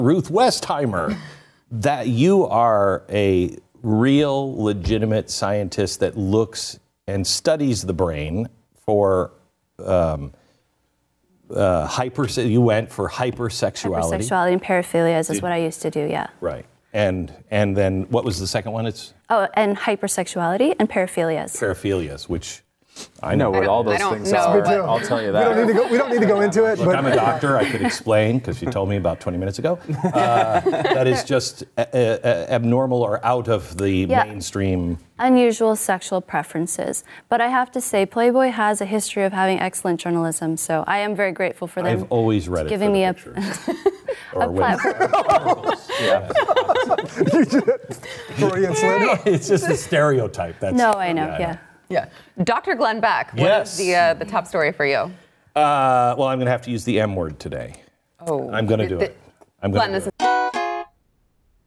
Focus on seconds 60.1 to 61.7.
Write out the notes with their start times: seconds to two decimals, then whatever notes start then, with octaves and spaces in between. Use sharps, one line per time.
60.20 D#4 F#4 B4
60.54 F4 G#4 C#5